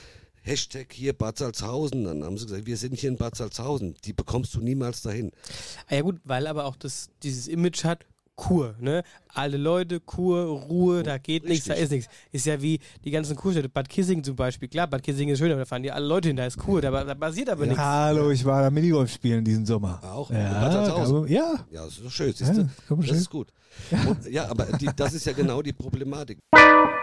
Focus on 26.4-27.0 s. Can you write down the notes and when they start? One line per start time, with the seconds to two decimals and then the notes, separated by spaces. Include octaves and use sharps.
26.53 D#4
26.55 B4
26.58 D5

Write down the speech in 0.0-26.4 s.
Hashtag hier Bad Salzhausen, dann haben sie gesagt, wir sind hier in Bad Salzhausen, die bekommst du niemals dahin. Ah ja gut, weil aber auch das, dieses Image hat, Kur, ne? Alle Leute, Kur, Ruhe, da geht nichts, da ist nichts. Ist ja wie die ganzen Kurstädte, Bad Kissingen zum Beispiel. Klar, Bad Kissingen ist schön, aber da fahren die alle Leute hin, da ist Kur, da, da passiert aber nichts. Hallo, ich war da Minigolf spielen diesen Sommer. Auch Ja, ja. Ja, das ist doch schön, siehst du? Ja, das schön. ist gut. Und, ja, aber die, das ist ja genau die Problematik.